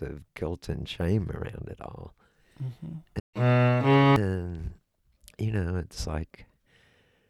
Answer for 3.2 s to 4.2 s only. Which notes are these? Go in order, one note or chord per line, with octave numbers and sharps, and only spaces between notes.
B2
C#3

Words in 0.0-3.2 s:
of guilt and shame around it all. Mm-hmm.